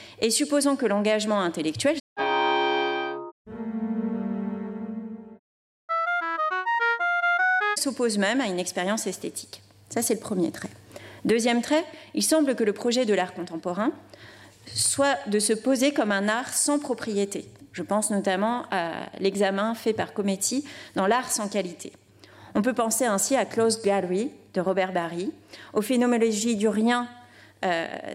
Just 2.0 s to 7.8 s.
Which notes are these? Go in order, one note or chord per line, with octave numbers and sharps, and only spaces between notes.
C#3 D#4 F4 G#4 G5
G3 A3 A#3
E5
F5
E4
D#5
F#4
A#5
A#4
F5
F5
F#5
G#4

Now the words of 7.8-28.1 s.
s'oppose même à une expérience esthétique. Ça, c'est le premier trait. Deuxième trait, il semble que le projet de l'art contemporain soit de se poser comme un art sans propriété. Je pense notamment à l'examen fait par Cometti dans L'art sans qualité. On peut penser ainsi à Closed Gallery de Robert Barry, aux phénoménologies du rien euh,